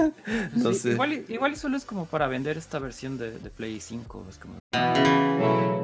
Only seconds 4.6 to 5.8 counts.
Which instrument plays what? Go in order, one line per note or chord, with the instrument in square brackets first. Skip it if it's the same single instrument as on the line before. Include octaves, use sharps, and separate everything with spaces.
[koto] B2 [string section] E3 B3 E4
[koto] C#3
E3
[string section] B2 F#3 A3 C#4 E4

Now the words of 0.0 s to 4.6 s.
no sé. Igual, igual solo es como para vender esta versión de, de Play 5, es como